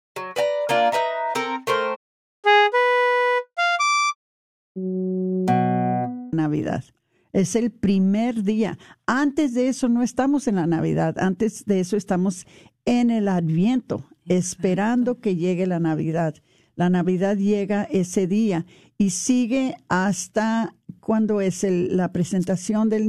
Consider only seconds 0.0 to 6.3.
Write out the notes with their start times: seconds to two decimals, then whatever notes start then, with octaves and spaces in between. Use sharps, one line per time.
0.16 F#3
0.36 B4 D5 F#5 A#5
0.69 A#3 D4 F4
0.92 D#4 B4 E5 A#5
1.35 C4 A4 A#4
1.67 A3 A#4 C5 G5
2.45 G#4
2.73 B4
3.58 F5
3.79 D6
4.77 F#3
5.48 B2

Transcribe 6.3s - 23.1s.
Navidad. Es el primer día. Antes de eso no estamos en la Navidad, antes de eso estamos en el Adviento, esperando que llegue la Navidad. La Navidad llega ese día y sigue hasta cuando es la presentación del